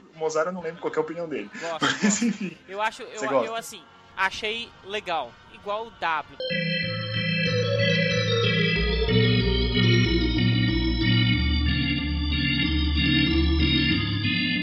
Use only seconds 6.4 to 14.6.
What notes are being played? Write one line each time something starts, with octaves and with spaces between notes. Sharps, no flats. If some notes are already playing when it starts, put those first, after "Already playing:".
Already playing: C5
E3 G3
A2
E3 G3
A2 B4
C#5
E3 G3 C#5
B4
C5
A2 B4
A#4
E3 G3 G#4
G#4
A#1 G#4
A4
A#2 F#3 B3 A4
G#4
A#1 G4
G#4
A#2 F#3 B3
F4
A#1 E4
D#4
A#2 F#3 B3 D4
D4
A#1 E4
A#2 F#3 B3 D4
D2 D4
C#3 F3 A#3 C#4
D2
C#3 F3 A#3 C#4
D2 D#4
D4
C#3 F3 A#3 C#4
D#4
D2 E4
C#3 F3 A#3 C#4 D#4
G#2 D4
F3 G#3 B3